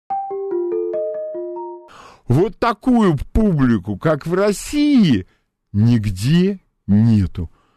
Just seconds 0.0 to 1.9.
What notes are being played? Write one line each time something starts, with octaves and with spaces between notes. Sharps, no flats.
G5
G4
F4
A4
D#5
D#5
F4
A#5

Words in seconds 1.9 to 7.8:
Вот такую публику, как в России, нигде нету.